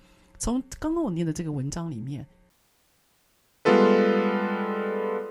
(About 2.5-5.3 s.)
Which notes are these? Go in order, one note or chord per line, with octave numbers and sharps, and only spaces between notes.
G3 G#3 B3 F4 A4 B4